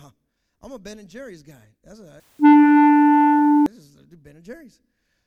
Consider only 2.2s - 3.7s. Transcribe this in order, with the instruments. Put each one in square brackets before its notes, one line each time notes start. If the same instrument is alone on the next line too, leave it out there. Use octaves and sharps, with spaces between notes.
[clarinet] D4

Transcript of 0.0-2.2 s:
about? I'm a Ben and Jerry's guy. That's a,